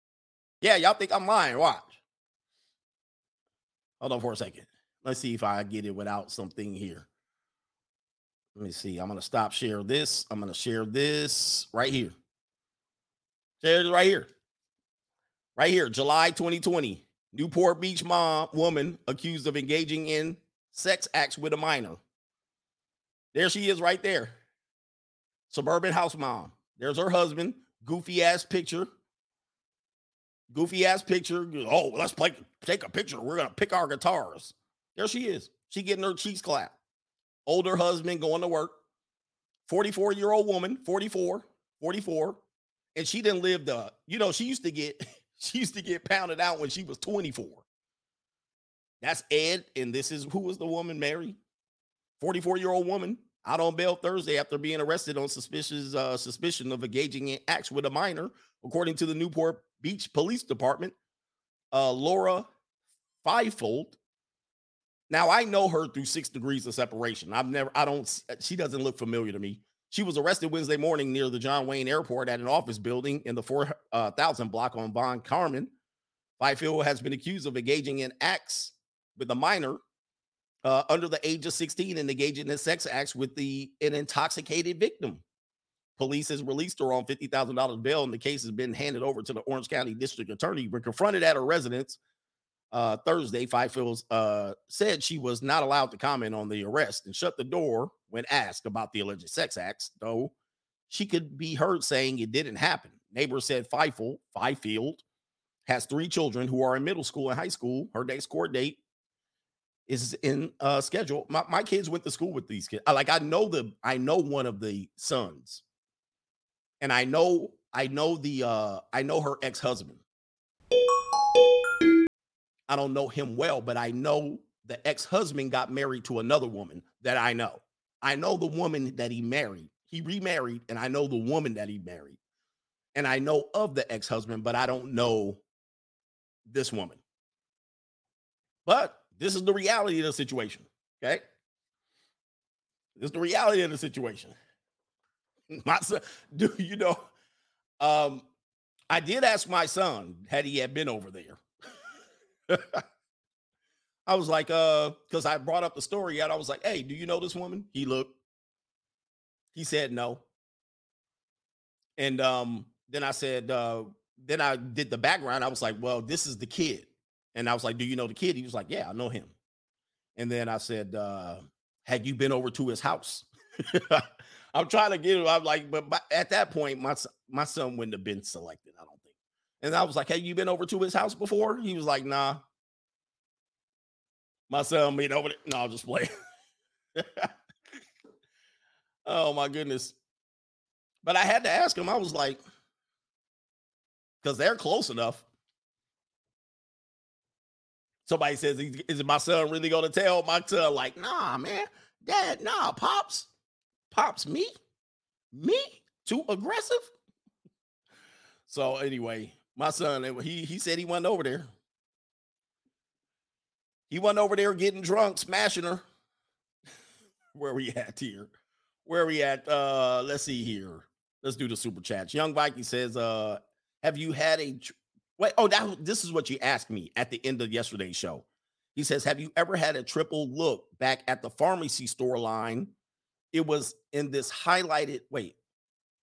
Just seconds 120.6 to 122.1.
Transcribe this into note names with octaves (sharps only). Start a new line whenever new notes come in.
B4
C#6
G#5
B4
F6
E4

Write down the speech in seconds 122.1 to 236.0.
I don't know him well, but I know the ex-husband got married to another woman that I know. I know the woman that he married. He remarried and I know the woman that he married. And I know of the ex-husband, but I don't know this woman. But this is the reality of the situation. Okay. This is the reality of the situation. My son, do you know? Um, I did ask my son had he had been over there. I was like, uh, because I brought up the story and I was like, hey, do you know this woman? He looked, he said no. And um, then I said, uh, then I did the background. I was like, well, this is the kid. And I was like, do you know the kid? He was like, yeah, I know him. And then I said, uh, had you been over to his house? I'm trying to get him. I'm like, but at that point, my my son wouldn't have been selected, I don't think. And I was like, Have you been over to his house before? He was like, Nah. My son been over there. No, I'll just play. oh my goodness. But I had to ask him, I was like, because they're close enough. Somebody says, Is my son really to tell my son, like, nah, man, dad, nah, pops, pops, me, me, too aggressive? So, anyway, my son, he, he said he went over there. He went over there getting drunk, smashing her. Where we at here? Where we at? Uh, let's see here. Let's do the super chats. Young Viking says, uh, have you had a Wait, oh, that this is what you asked me at the end of yesterday's show. He says, Have you ever had a triple look back at the pharmacy store line? It was in this highlighted, wait.